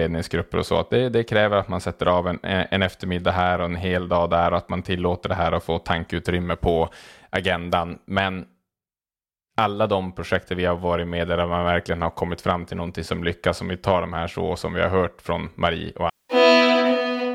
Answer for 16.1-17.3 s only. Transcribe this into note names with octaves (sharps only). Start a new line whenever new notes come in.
B3 E4
B3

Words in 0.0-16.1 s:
ledningsgrupper och så, att det, det, kräver att man sätter av en, en eftermiddag här och en hel dag där och att man tillåter det här att få tankutrymme på agendan. Men alla de projekt vi har varit med där man verkligen har kommit fram till någonting som lyckas, om vi tar de här så som vi har hört från Marie och